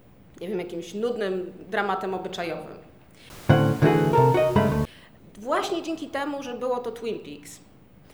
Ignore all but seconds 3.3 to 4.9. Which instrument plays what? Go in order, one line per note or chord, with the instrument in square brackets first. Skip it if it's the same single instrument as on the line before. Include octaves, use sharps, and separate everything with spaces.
[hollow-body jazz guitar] A2 D3 C4 C#4 F#5
D3 E3 A3 C4 F#4 G#4
C3 A4 A#4
F#4 D#5
G2 C#3 G#3 A3 B5
D2 A3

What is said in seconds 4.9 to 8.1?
Właśnie dzięki temu, że było to Twin Peaks,